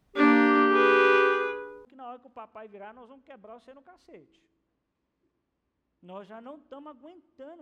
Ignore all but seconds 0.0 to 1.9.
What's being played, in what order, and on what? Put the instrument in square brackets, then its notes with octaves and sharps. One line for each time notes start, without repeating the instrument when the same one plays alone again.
[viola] A#3 D4 [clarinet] G4
[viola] G#4 B4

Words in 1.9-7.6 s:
que na hora que o papai virar, nós vamos quebrar você no cacete. Nós já não estamos aguentando